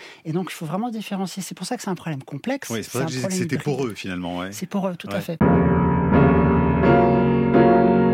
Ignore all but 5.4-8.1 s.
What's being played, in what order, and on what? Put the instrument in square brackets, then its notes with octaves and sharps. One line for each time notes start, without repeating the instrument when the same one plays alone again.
[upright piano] F1 D#2 C#3
F1 D#2 C#3
C#3 F#3 A#3 C#4 F4
C#3 F#3 A#3 C#4 F4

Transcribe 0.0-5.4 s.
Et donc, il faut vraiment différencier. C'est pour ça que c'est un problème complexe. Oui, c'est pour ça que c'était pour eux, finalement. Ouais. C'est pour eux, tout à fait.